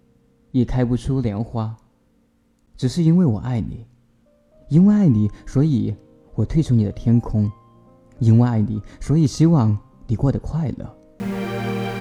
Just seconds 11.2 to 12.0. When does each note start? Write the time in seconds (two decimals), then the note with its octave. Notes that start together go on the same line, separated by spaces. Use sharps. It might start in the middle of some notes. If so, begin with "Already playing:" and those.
Already playing: A#2 G3 A#3
11.31 G5